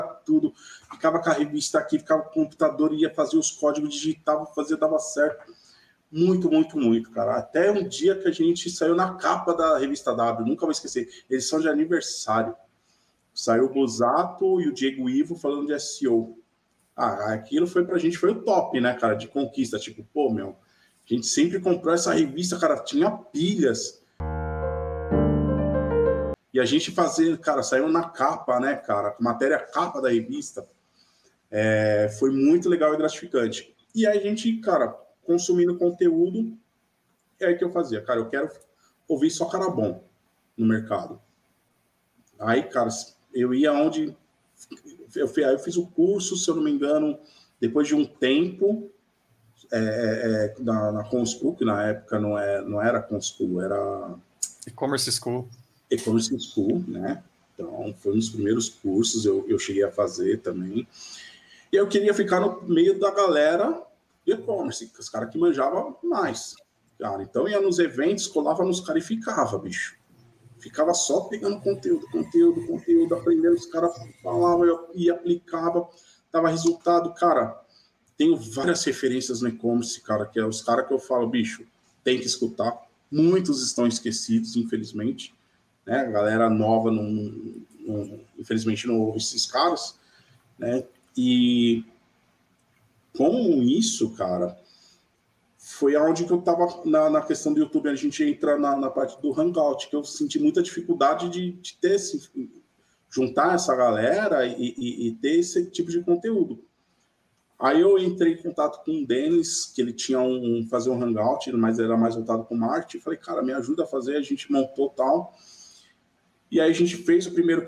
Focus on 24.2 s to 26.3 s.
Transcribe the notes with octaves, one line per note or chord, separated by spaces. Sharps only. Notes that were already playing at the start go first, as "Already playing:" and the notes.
Already playing: D#2
C5
D2 D3 G3 A#3
C5
D5
C5
A#4
C5